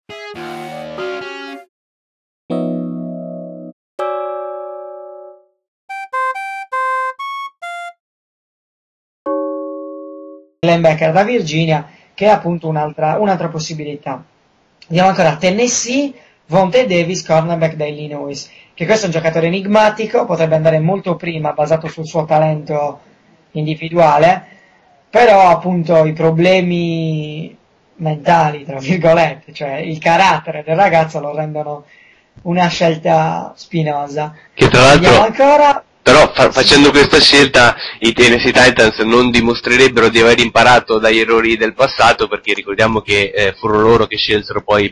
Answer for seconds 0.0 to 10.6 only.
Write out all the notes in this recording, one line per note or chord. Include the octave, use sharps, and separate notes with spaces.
G#4 E5
D#2 F4 F#5
D5
C#4 F4 F#4 F6
C#4 G4
F5
F3 B3 D#4 C#5 D#5 E5
F#4 C#5 D5 G#5 D6 E6
G5
C5
G5
C5
C#6
F5
D#4 G4 C#5 C#6